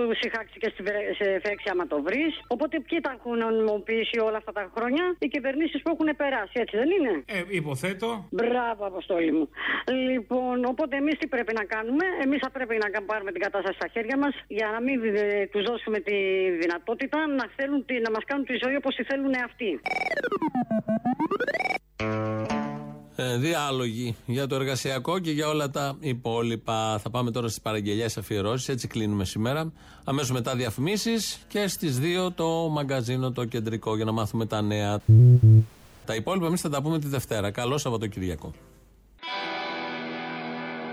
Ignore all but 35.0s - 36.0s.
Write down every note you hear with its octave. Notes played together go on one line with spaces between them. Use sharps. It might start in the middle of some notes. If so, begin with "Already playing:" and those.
A2
B2
A2